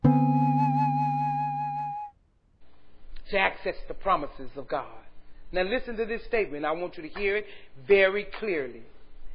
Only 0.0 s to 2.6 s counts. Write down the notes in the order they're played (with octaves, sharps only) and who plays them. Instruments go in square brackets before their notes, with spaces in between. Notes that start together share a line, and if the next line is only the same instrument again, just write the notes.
[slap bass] D3 B3 C4 [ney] G#5